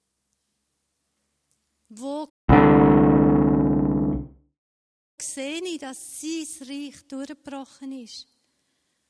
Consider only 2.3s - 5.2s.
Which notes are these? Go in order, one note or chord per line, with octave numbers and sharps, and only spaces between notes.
C2 D3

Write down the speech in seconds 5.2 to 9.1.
sehe ich, dass sein Reich durchgebrochen ist?